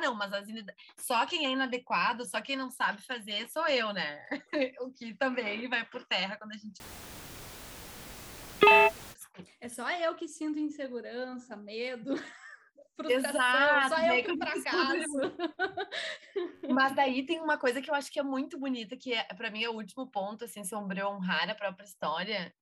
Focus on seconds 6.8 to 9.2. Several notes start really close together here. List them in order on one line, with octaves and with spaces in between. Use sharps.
G#4 A5 E5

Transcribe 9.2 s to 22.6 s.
escuta. É só eu que sinto insegurança, medo. Exato, só eu que fracasso. Mas daí tem uma coisa que eu acho que é muito bonita, que é, para mim é o último ponto, assim, sobre honrar a própria história,